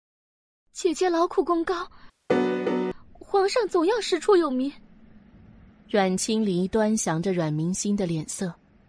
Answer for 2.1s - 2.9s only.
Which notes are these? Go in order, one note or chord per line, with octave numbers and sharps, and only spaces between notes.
F#3 B3 D4 F#4
F#3 B3 D4 F#4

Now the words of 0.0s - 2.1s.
姐姐劳苦功高，